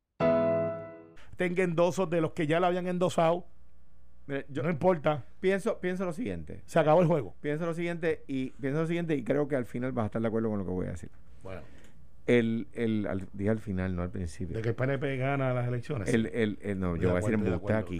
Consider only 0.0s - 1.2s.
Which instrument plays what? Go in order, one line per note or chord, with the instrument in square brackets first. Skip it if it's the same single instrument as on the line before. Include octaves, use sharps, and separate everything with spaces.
[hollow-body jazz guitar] G#2 E3 G#3 B3 [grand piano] E5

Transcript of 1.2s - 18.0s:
tenga endosos de los que ya la habían endosado. Yo no importa. Pienso, pienso lo siguiente. Se acabó el juego. Pienso lo siguiente y pienso lo siguiente y creo que al final vas a estar de acuerdo con lo que voy a decir. Bueno. El, el, al, dije al final, no al principio. De que el PNP gana las elecciones. El, el, el no, yo voy a decir embuste aquí.